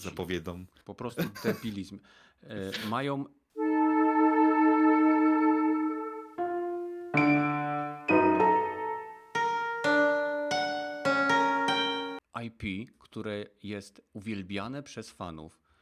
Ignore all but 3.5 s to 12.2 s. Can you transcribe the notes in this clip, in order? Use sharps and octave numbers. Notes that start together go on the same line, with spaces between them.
D#4 A4
F4
D3 D7
F#2 D#4 B4 D#7
A4 A#5
A#4
D4
F#5
C#4
A#4
G5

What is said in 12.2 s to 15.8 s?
IP, które jest uwielbiane przez fanów,